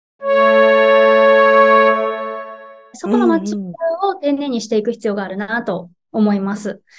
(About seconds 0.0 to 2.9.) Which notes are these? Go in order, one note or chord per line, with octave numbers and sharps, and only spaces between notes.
A3 C#5